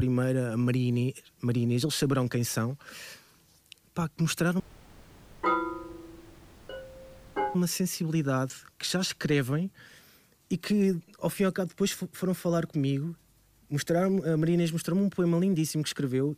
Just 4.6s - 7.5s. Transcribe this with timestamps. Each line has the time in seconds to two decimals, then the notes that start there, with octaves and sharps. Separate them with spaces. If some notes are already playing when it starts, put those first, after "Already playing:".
5.43 E4 F4 B4 C5 G5 D#6
6.69 C5
7.36 D4 G4 C5 G#5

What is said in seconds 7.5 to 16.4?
uma sensibilidade, que já escrevem e que ao fim e ao cabo depois foram falar comigo. Mostraram, a Maria Inês mostrou-me um poema lindíssimo que escreveu